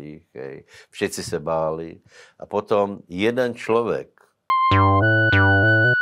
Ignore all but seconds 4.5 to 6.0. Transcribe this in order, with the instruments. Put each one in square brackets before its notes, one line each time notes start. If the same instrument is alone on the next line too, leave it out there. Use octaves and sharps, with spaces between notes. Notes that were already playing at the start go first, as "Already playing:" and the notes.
Already playing: [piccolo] C6
[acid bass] G2
[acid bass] A2 [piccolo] F#6
[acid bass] G2
A2
B2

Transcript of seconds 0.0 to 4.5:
ich, hej. všetci se báli. A potom jeden člověk,